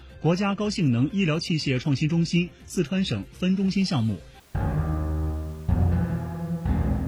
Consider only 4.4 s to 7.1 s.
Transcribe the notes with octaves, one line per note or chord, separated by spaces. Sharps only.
G1 D2 D#3
D#2
F2 B2 D#3
E3 F3
A#1 D#2 G#3 C4